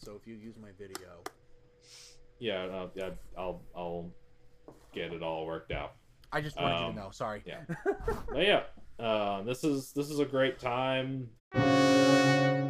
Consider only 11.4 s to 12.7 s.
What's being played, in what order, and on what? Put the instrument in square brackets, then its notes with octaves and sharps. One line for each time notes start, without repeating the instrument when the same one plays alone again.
[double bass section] C#3 [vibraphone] D4 C5 [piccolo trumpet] F#4